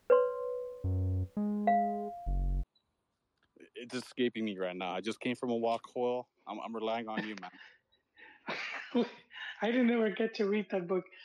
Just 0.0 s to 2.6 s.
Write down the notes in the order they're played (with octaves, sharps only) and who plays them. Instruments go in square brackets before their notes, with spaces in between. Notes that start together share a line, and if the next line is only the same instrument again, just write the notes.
[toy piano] B4 C#5 C6
[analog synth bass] F#2
G#3
[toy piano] F5
[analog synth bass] F#1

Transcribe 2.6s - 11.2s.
it's escaping me right now. I just came from a walk, Hoyle. I'm, I'm relying on you, man. I didn't ever get to read that book,